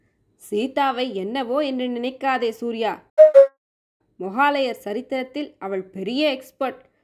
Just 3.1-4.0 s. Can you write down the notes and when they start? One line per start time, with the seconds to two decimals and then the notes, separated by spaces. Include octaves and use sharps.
3.18 D#5
3.35 C#5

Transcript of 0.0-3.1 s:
சீதாவை என்னவோ என்று நினைக்காதே சூர்யா.